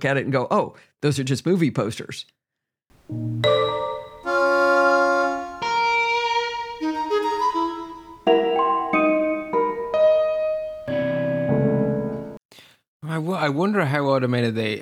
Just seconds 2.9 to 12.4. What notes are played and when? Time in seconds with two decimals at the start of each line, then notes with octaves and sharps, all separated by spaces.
3.10 A#2 D#4
3.44 A4 C5 D5 D6
3.68 A#5
4.25 C#4 F4
5.62 A#4
6.81 D#4
6.95 A#5
7.10 G#4
7.23 A#5
7.40 B5
7.54 E4
8.27 E4 A#4 F#5 F7
8.56 G5 C6
8.93 D#4 C#7 D#7
9.53 A#4 B5
9.94 D#5
10.88 C3 E3 B3 D5 G#6
11.49 C#2 A3